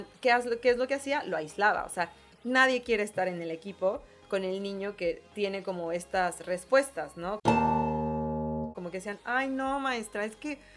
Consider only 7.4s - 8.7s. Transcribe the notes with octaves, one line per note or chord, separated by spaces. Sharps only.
D#2 A5